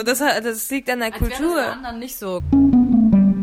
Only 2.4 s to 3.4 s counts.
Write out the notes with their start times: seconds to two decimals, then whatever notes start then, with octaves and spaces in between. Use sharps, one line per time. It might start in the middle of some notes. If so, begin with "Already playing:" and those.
Already playing: E2 C#3
2.52 C#4
2.73 B3
2.92 A3
3.12 G3